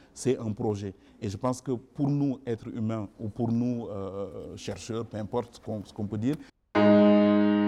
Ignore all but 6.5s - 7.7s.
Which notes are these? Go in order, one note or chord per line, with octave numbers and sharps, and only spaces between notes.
G#2 G#3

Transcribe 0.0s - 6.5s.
c'est un projet. Et je pense que pour nous, êtres humains, ou pour nous, euh, chercheurs, peu importe ce qu'on peut dire,